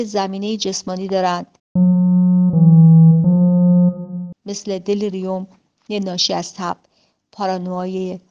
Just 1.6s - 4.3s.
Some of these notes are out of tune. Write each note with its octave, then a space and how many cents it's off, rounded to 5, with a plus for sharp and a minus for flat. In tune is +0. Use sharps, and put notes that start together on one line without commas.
F#3 -40
E3 -20
F3 +30